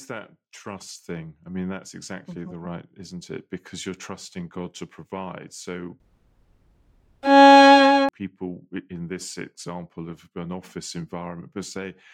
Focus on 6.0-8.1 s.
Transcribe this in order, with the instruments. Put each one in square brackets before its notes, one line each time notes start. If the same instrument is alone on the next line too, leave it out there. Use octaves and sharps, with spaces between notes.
[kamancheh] C#4 G#5